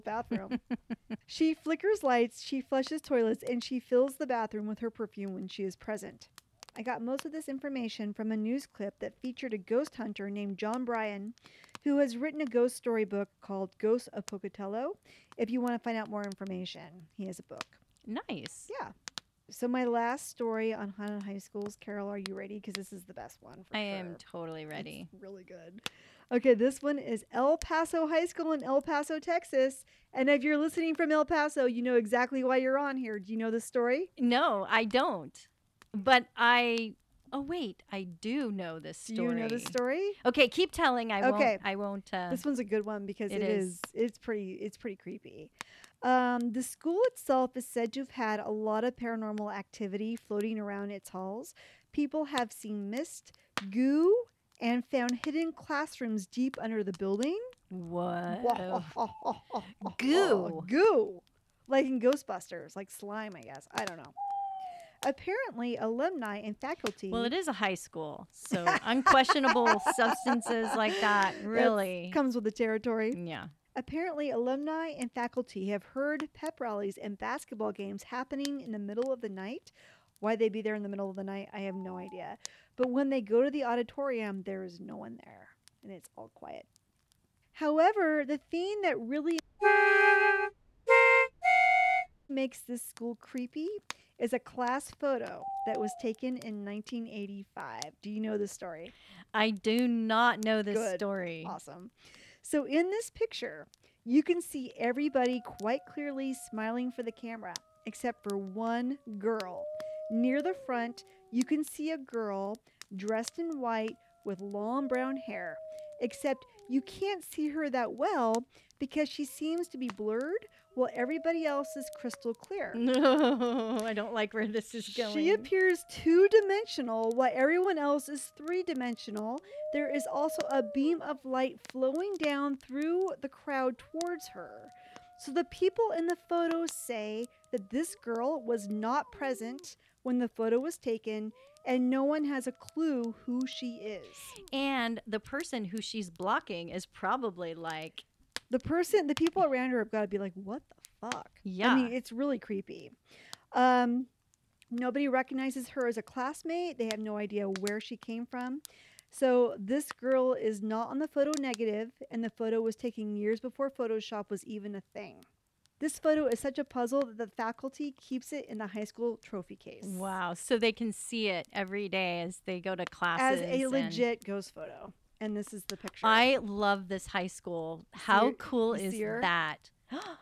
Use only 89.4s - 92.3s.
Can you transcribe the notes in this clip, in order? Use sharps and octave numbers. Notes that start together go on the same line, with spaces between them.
G4 G#4 G#5
A#4 C5
F5 F#5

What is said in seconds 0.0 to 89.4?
bathroom. she flickers lights, she flushes toilets, and she fills the bathroom with her perfume when she is present. I got most of this information from a news clip that featured a ghost hunter named John Bryan, who has written a ghost story book called Ghosts of Pocatello. If you want to find out more information, he has a book. nice. Yeah. So my last story on haunted high schools, Carol, are you ready? Because this is the best one. For I sure. am totally ready. It's really good. Okay, this one is El Paso High School in El Paso, Texas. And if you're listening from El Paso, you know exactly why you're on here. Do you know the story? No, I don't. But I. Oh wait, I do know this story. Do you know the story? Okay, keep telling. I Okay. won't. I won't. Uh, This one's a good one because It it is. is. It's pretty. It's pretty creepy. Um, the school itself is said to have had a lot of paranormal activity floating around its halls. People have seen mist, goo, and found hidden classrooms deep under the building. what? Goo. Goo. Like in Ghostbusters, like slime, I guess. I don't know. Apparently, alumni and faculty. Well, it is a high school, so unquestionable substances like that That's- really. comes with the territory. Yeah. Apparently, alumni and faculty have heard pep rallies and basketball games happening in the middle of the night. Why they be there in the middle of the night, I have no idea. But when they go to the auditorium, there is no one there and it's all quiet. However, the thing that really